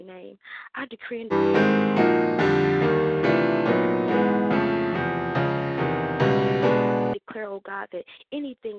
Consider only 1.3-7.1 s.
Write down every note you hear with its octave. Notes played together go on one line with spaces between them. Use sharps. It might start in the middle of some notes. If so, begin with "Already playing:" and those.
Already playing: G2 E3 G3
G#2 D#3 G#3 C4
A#2 F3 A#3 D#4 F#4
F2 D3 G3
D#2 D#3 G3 A#3
C3 E3 A3 D4 F4
A#2 F#3 B3 D#4
G#2 E3 G#3 B3
F2 C#3 F3 A3
E2 C3 F3
C#2 C#3 F3
E2 C3 D#3
C#2 B2 G3
B2 G#3 B3 D4